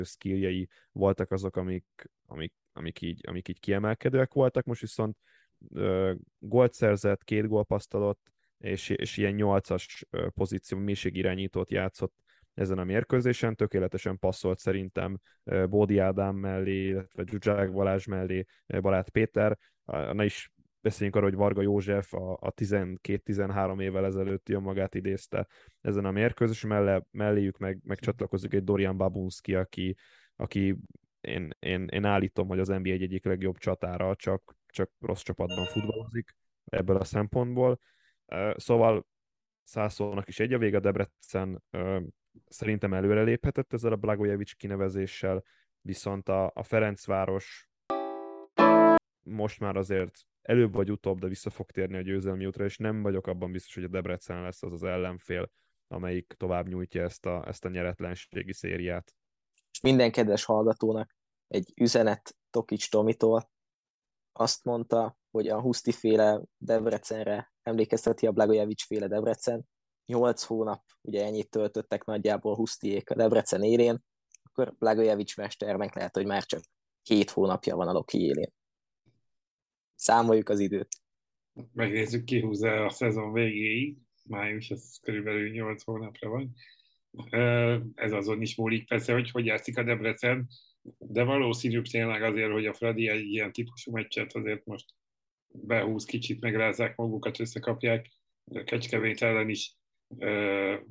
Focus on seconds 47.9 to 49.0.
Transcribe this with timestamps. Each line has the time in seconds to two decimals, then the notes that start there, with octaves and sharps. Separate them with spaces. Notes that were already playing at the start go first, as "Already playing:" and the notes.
Already playing: C#4 E4 G4
48.58 E3 A3 D4 E4 A4 C#5